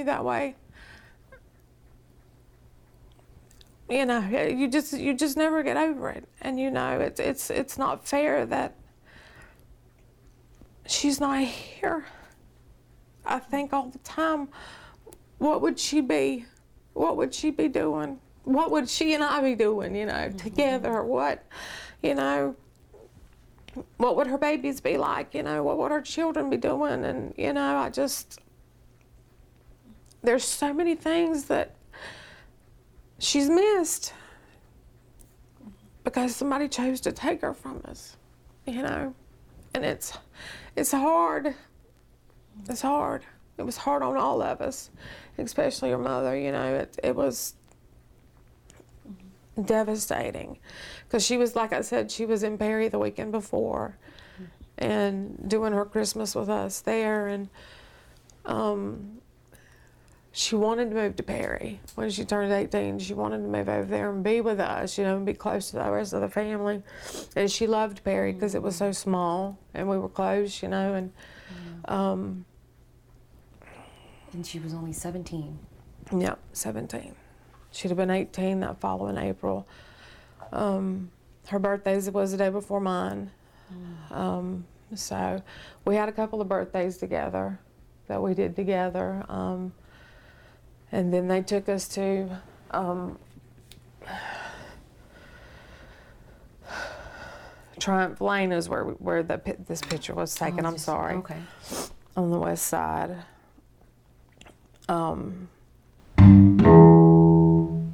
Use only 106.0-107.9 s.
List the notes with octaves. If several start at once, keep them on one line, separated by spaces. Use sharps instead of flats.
G2
G2
E2